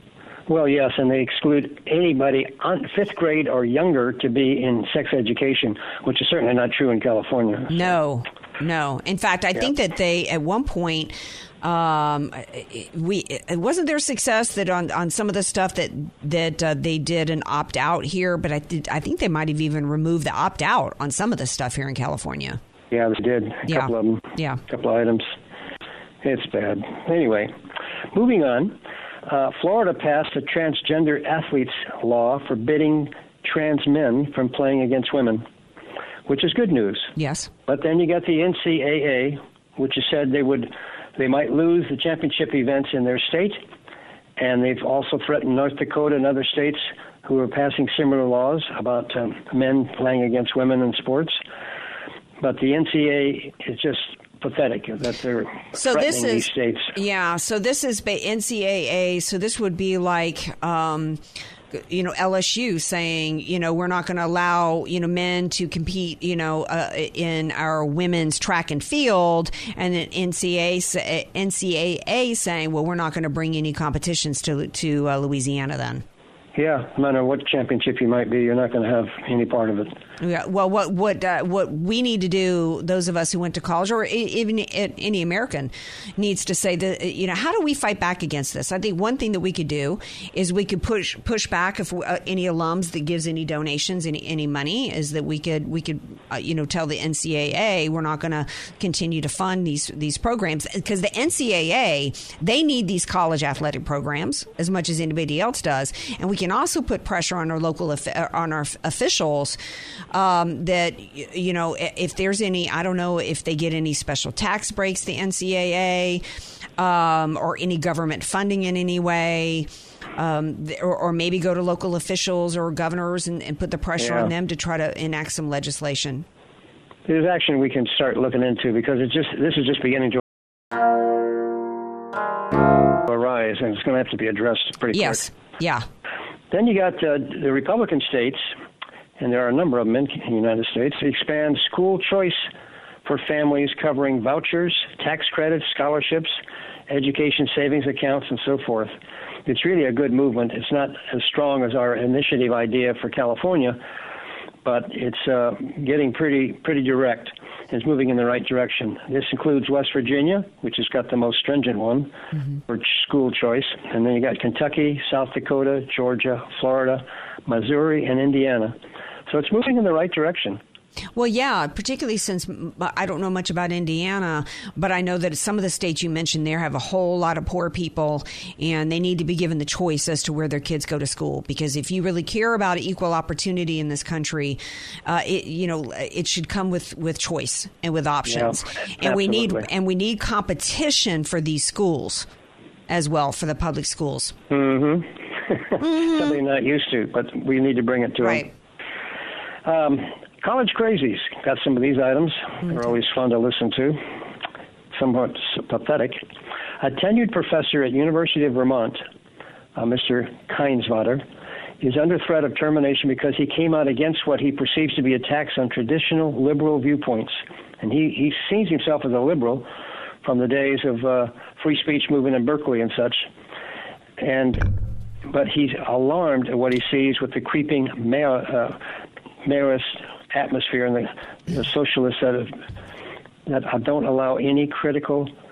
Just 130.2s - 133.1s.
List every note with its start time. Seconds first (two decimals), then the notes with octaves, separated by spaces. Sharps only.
130.71 A#2 G3 A#3
132.13 G3 G#3
132.52 C#2 E3 F3